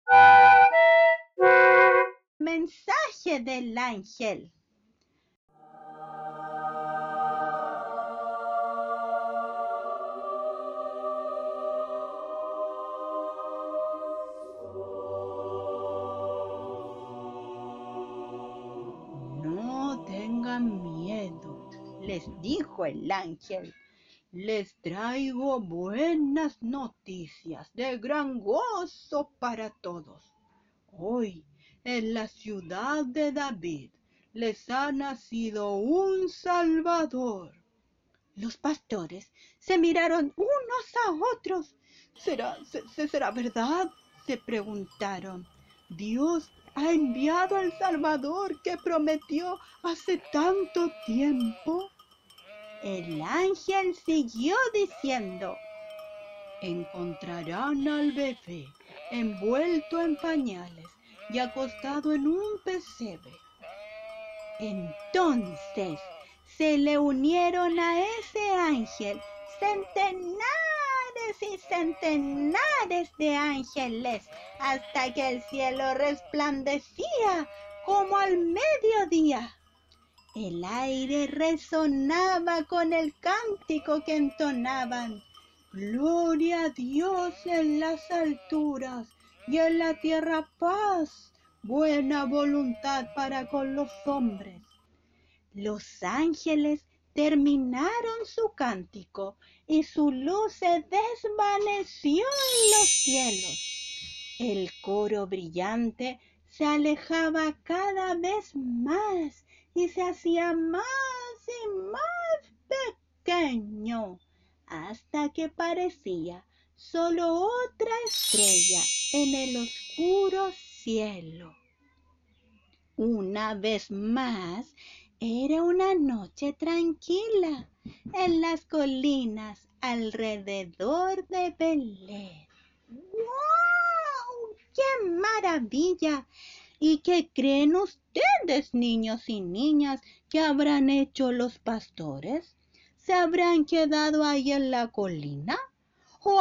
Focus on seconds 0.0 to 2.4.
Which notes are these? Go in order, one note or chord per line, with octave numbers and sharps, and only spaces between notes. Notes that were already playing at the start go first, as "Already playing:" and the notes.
B4 G5 A5 F#6
E5 A#5
F#4 B4 C5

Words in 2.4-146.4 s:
mensaje del ángel? Les dijo el ángel, les traigo buenas noticias de gran gozo para todos. Hoy, en la ciudad de David, les ha nacido un Salvador. Los pastores se miraron unos a otros. ¿Será, será verdad? se preguntaron. Dios ha enviado al Salvador que prometió hace tanto tiempo. El ángel siguió diciendo, encontrarán al bebé envuelto en pañales y acostado en un pesebre. Entonces se le unieron a ese ángel centenares y centenares de ángeles hasta que el cielo resplandecía como al mediodía. El aire resonaba con el cántico que entonaban. Gloria a Dios en las alturas y en la tierra paz, buena voluntad para con los hombres. Los ángeles terminaron su cántico y su luz se desvaneció en los cielos. El coro brillante se alejaba cada vez más y se hacía más y más pequeño hasta que parecía solo otra estrella en el oscuro cielo. Una vez más, era una noche tranquila en las colinas alrededor de Belén. ¡Wow! ¡Qué maravilla! ¿Y qué creen ustedes, niños y niñas, que habrán hecho los pastores? ¿Se habrán quedado ahí en la colina? ¿O